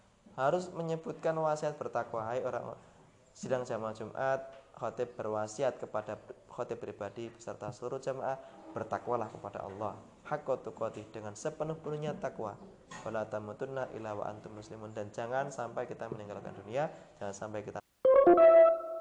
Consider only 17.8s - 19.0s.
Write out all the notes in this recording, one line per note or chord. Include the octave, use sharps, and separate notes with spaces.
C5
C#5
F4
E5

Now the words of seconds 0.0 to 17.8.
Harus menyebutkan wasiat bertakwa. Hai orang sidang jamaah Jumat, khotib berwasiat kepada khotib pribadi beserta seluruh jamaah bertakwalah kepada Allah. Tuqatih dengan sepenuh-penuhnya takwa. Wala tamutunna illa wa antum muslimun dan jangan sampai kita meninggalkan dunia, jangan sampai kita